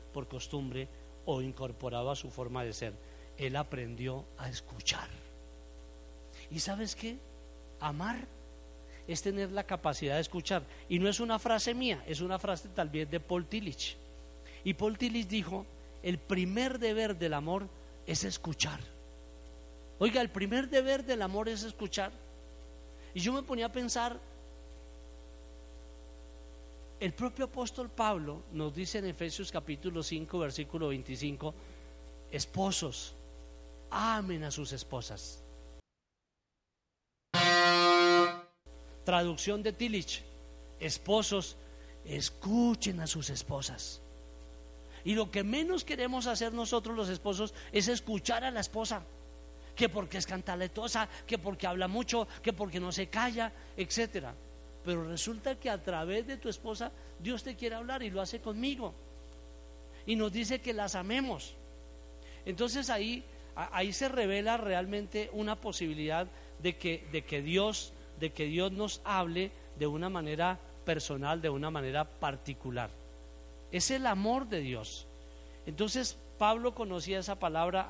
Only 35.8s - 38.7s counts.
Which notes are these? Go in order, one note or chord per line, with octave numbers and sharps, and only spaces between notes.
F3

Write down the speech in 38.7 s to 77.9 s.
Traducción de Tillich, esposos, escuchen a sus esposas. Y lo que menos queremos hacer nosotros los esposos es escuchar a la esposa, que porque es cantaletosa, que porque habla mucho, que porque no se calla, etcétera. Pero resulta que a través de tu esposa Dios te quiere hablar y lo hace conmigo y nos dice que las amemos. Entonces ahí, ahí se revela realmente una posibilidad de que, de que Dios, de que Dios nos hable de una manera personal, de una manera particular. Es el amor de Dios. Entonces Pablo conocía esa palabra